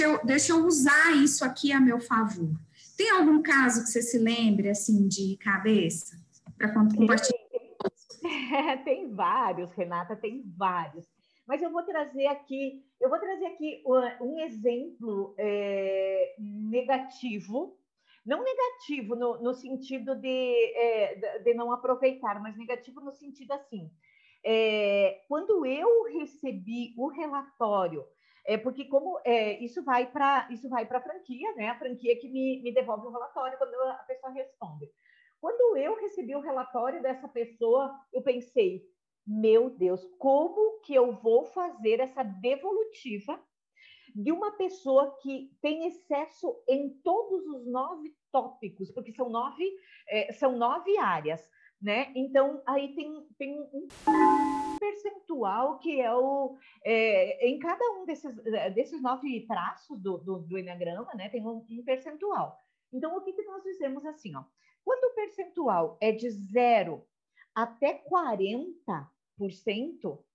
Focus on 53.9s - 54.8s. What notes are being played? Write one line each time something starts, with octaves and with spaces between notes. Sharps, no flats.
D#4
F#4
C#4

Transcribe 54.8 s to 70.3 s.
percentual que é o. É, em cada um desses, desses nove traços do, do, do Enneagrama, né, tem um, um, percentual. Então, o que, que nós dizemos assim? Ó, quando o percentual é de zero até 40%,